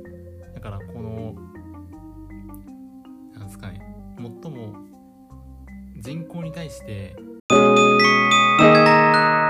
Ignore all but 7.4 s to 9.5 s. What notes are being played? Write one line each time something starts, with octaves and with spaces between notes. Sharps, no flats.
B2 G#3 C#4 G#4 D#6 D#7
D#6 D#7
B6
C#6 C#7
D#6 D#7
D#3 A#3 D#4 G#4 E6 E7
G#6
A#5 A#6
F#6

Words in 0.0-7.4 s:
だからこのなんですかね最も人口に対して